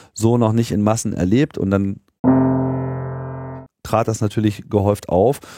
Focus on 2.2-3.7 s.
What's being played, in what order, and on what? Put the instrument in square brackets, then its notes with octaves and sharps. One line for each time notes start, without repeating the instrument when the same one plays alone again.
[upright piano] F1 C3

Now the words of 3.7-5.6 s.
trat das natürlich gehäuft auf